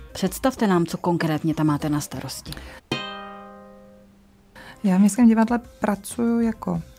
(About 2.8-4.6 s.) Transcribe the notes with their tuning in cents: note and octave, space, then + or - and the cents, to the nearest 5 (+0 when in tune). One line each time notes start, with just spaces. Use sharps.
G3 +25 C5 +0 D#5 +0